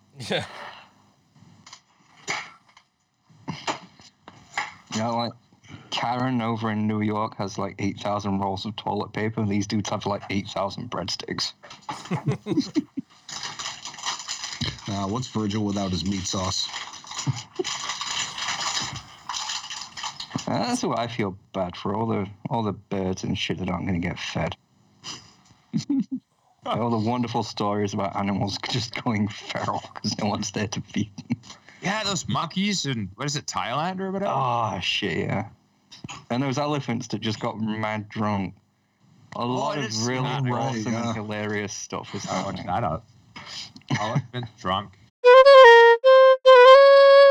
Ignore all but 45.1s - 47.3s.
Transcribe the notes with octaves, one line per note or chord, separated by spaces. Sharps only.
B4
C5
C#5
C5
A#4
C5
C5
B4
C5
C#5